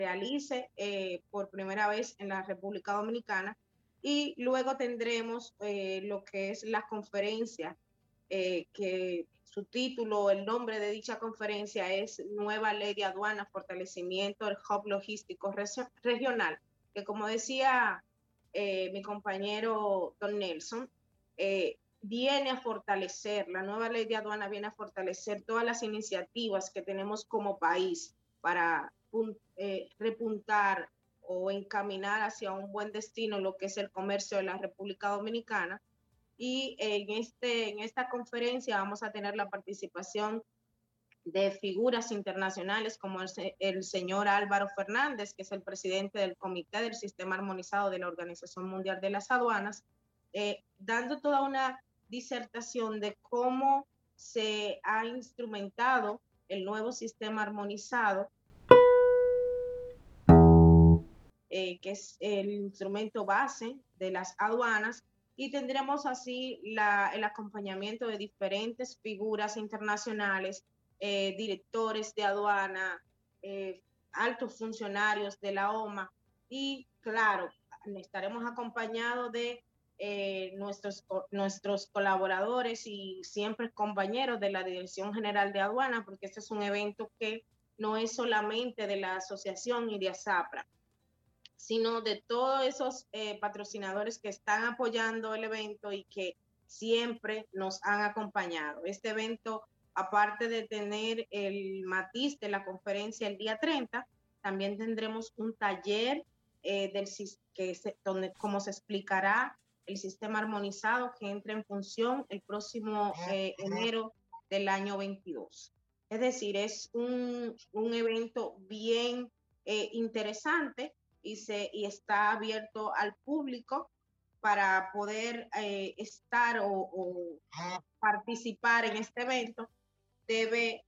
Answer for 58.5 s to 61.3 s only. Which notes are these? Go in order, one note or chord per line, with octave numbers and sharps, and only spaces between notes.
B4
E2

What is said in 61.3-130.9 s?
eh, que es el instrumento base de las aduanas, y tendremos así el acompañamiento de diferentes figuras internacionales, eh, directores de aduana, altos funcionarios de la OMA y claro, estaremos acompañados de eh, nuestros, nuestros colaboradores y siempre compañeros de la Dirección General de Aduana, porque este es un evento que no es solamente de la asociación y de ASAPRA, sino de todos esos eh, patrocinadores que están apoyando el evento y que siempre nos han acompañado. Este evento aparte de tener el matiz de la conferencia el día 30, también tendremos un taller eh, del, que donde, como se explicará el sistema armonizado que entra en función el próximo eh, enero del año 22. Es decir, es un, evento bien eh, interesante y, se, y está abierto al público para poder estar o participar en este evento debe